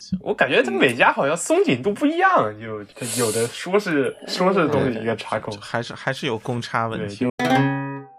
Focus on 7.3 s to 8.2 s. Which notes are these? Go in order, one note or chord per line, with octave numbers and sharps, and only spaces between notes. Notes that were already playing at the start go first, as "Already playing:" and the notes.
B3
E3
C4
C#3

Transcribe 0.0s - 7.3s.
我感觉这每家好像松紧度不一样，就有的说是说是东西一个插口，还是还是有公差问，题。